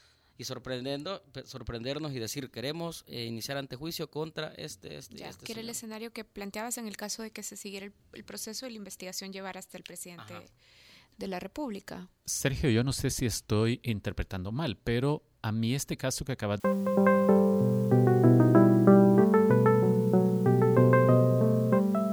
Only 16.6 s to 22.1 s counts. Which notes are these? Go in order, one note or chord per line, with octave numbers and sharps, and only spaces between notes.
G3 C5
C5
G3
C5
G3 A4
B2
B2 G4
F#4
B2 E4
D#4
G3 E4
G3
A3 G4
A4
B2 B4
A4
F#3
F#3
B2 G4
A4
B2 C5
C5
B2 D#5
A3
G3 C5
E5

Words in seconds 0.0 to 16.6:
y sorprendiendo, sorprendernos y decir queremos eh, iniciar antejuicio contra este, este, ya, este que era el escenario que planteabas en el caso de que se siguiera el, el proceso de la investigación llevar hasta el presidente Ajá. de la República. Sergio, yo no sé si estoy interpretando mal, pero a mí este caso que acabas